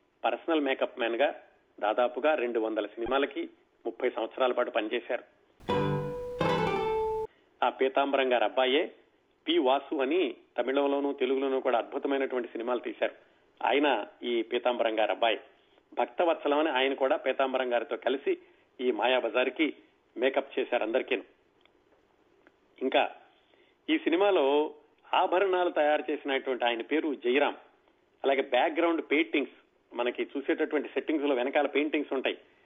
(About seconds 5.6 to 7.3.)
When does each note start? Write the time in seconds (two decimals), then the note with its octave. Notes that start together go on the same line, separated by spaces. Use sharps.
5.69 G2 D3 B4
6.41 G2 E3 A4 C5
6.49 B4
6.58 A4
6.67 G4
6.76 A4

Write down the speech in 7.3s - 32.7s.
ఆ పీతాంబరం గారి అబ్బాయే పి వాసు అని తమిళంలోనూ తెలుగులోనూ కూడా అద్భుతమైనటువంటి సినిమాలు తీశారు. ఆయన ఈ పీతాంబరం గారి అబ్బాయి. భక్తవత్సలం అని ఆయన కూడా పీతాంబరం గారితో కలిసి ఈ మాయాబజార్కి మేకప్ చేశారు అందరికీ ఇంకా ఈ సినిమాలో ఆభరణాలు తయారు చేసినటువంటి ఆయన పేరు జయరాం. అలాగే బ్యాక్గ్రౌండ్ పెయింటింగ్స్ మనకి చూసేటటువంటి సెట్టింగ్స్లో వెనకాల పెయింటింగ్స్ ఉంటాయి.